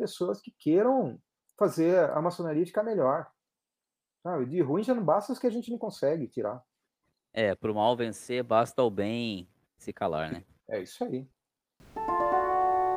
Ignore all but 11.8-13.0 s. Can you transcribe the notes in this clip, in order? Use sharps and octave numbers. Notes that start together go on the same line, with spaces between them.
A4
F4
D5
F#4